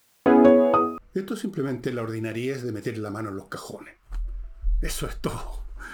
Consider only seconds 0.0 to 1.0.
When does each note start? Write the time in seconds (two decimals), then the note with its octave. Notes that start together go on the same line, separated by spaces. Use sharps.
0.26 B3 C#4 E4 G#4
0.45 C#5
0.74 D#6